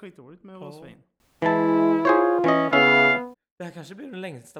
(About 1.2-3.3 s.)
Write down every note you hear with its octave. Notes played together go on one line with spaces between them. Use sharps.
E3 G#3 E4 A5
F4 G#4 C5 C#5
E3 C#4 D#5
C#3 B3 C#4 E4 E5 F5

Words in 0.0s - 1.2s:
skitdåligt med att vara svin.